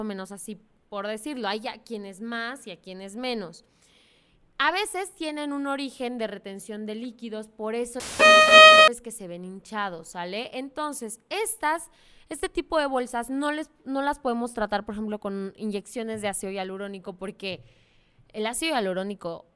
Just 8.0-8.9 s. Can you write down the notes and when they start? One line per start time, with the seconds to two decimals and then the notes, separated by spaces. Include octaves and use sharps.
8.21 D#5
8.51 D#5